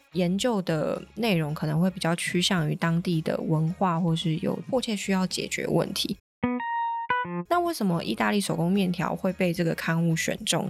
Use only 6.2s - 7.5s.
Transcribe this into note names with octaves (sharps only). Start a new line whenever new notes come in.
B3
A#5
B4
F3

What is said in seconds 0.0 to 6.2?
研究的内容可能会比较趋向于当地的文化，或是有迫切需要解决问题。